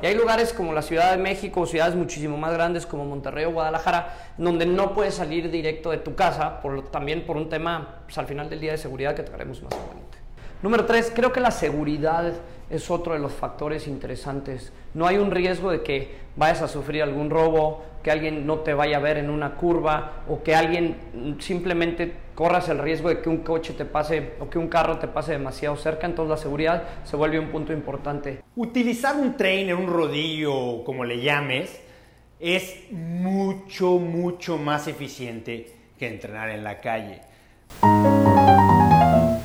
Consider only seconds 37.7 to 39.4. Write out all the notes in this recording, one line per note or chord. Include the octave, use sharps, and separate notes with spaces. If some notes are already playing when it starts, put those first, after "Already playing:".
G#2 A#5
C#4
G2 A#5
G#5
G2 G5
A#5
E2 A#5
G#5
E2 G#5
F5
A#2 E5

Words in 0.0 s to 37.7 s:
Y hay lugares como la Ciudad de México, ciudades muchísimo más grandes como Monterrey o Guadalajara, donde no puedes salir directo de tu casa, por, también por un tema, pues, al final del día de seguridad que traeremos más adelante. Número tres, creo que la seguridad es otro de los factores interesantes. No hay un riesgo de que vayas a sufrir algún robo, que alguien no te vaya a ver en una curva o que alguien simplemente corras el riesgo de que un coche te pase o que un carro te pase demasiado cerca. Entonces la seguridad se vuelve un punto importante. Utilizar un trainer, un rodillo, como le llames, es mucho, mucho más eficiente que entrenar en la calle.